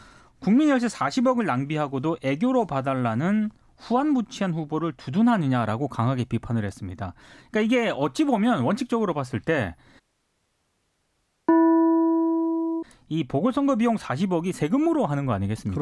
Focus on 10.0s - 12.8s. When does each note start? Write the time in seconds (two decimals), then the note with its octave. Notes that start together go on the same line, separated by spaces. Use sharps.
11.49 E4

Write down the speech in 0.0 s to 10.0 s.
국민 열세 40억을 낭비하고도 애교로 봐달라는 후한무치한 후보를 두둔하느냐라고 강하게 비판을 했습니다. 그러니까 이게 어찌 보면 원칙적으로 봤을 때